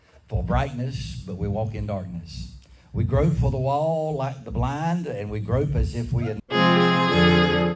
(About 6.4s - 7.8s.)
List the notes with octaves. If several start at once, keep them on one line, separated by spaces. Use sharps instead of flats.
C3 F3 G#3 C4 F4 G#4
G#4
F2 D3 F3